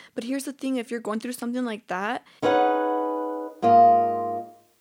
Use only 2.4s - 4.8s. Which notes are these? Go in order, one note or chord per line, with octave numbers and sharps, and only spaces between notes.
C#4 D#4 G#4 B4 D#5 F#5
G#2 A#3 F4 D#5